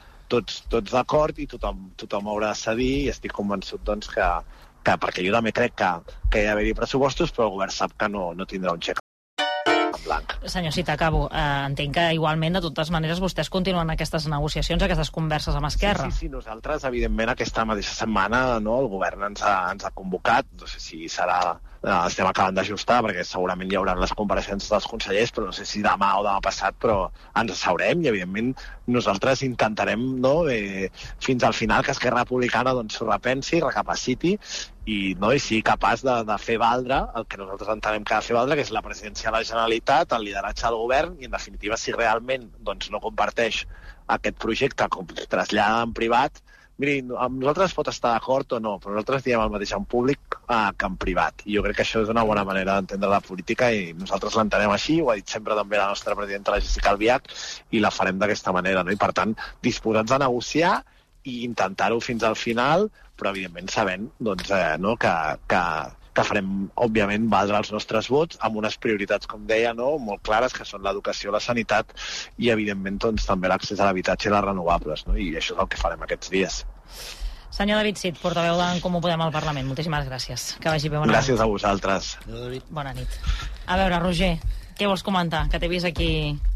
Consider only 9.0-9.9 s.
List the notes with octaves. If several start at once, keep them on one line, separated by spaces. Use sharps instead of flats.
D5 F#5 A#5
D#4 F4 A4 A#4 E5 F#5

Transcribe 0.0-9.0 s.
tots, tots d'acord i tothom, tothom haurà de cedir i estic convençut doncs, que, que perquè jo també crec que, que hi ha d'haver pressupostos, però el govern sap que no, no tindrà un xec